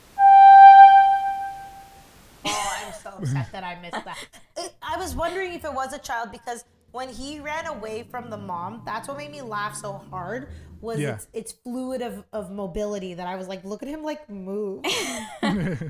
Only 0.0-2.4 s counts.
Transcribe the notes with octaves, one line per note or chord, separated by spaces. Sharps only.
G5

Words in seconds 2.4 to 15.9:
Oh, I'm so upset that I missed that. It- I was wondering if it was a child because when he ran away from the mom, that's what made me laugh so hard. Was Yeah. its its fluid of, of mobility that I was like, look at him like move.